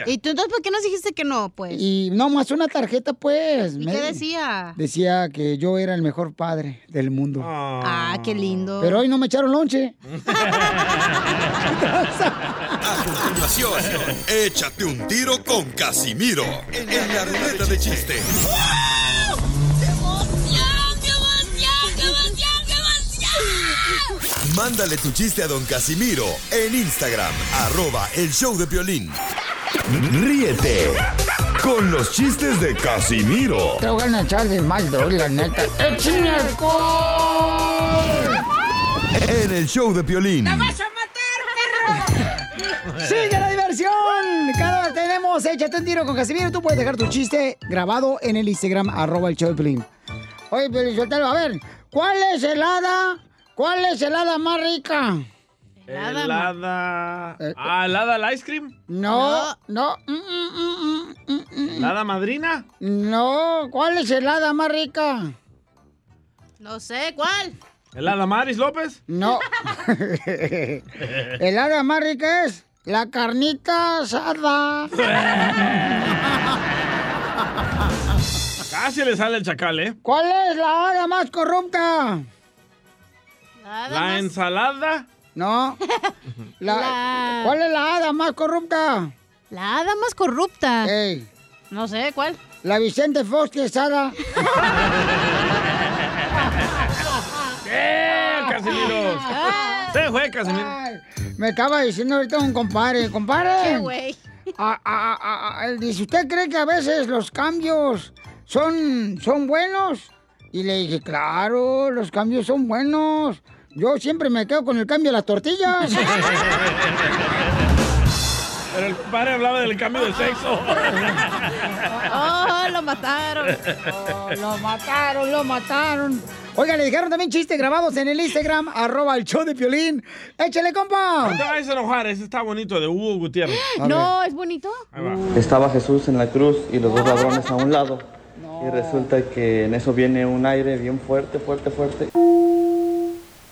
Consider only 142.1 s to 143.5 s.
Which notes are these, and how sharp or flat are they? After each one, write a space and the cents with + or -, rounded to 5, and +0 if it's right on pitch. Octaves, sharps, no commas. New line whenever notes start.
F4 -40 F5 -5